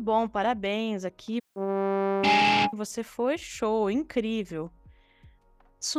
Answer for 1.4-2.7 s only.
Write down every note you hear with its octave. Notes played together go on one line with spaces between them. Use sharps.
G3
G#3 D4 G#5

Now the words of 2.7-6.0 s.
você foi show, incrível. Isso